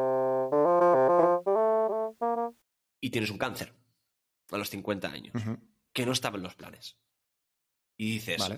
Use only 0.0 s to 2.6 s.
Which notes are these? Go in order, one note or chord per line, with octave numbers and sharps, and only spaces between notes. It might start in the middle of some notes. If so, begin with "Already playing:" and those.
Already playing: C3
D3
F3
F3
C3
F3
E3
F3
G3
A3
G3
A3
A#3
A#3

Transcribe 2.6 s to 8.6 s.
Y tienes un cáncer a los 50 años, uh -huh. que no estaba en los planes. Y dices, vale.